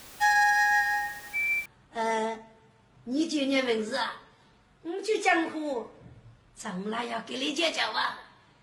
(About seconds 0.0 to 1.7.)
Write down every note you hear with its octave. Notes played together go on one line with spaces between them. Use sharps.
G#5 A#6
D7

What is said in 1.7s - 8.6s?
呃，你今年文字啊？我去江湖，从来要给你姐姐吧？